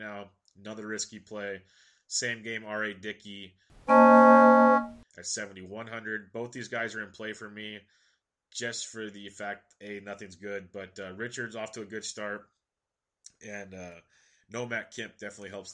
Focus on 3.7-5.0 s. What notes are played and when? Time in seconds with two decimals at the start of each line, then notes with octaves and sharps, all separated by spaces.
3.89 A#3 C#4 C5 D#5 A5